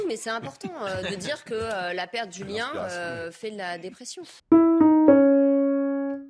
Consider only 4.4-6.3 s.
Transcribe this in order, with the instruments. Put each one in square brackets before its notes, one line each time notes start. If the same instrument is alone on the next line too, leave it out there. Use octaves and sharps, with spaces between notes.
[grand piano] E4
D#4
C#4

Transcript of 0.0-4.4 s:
Mais c'est important euh, de dire que euh, la perte du lien euh, fait de la dépression.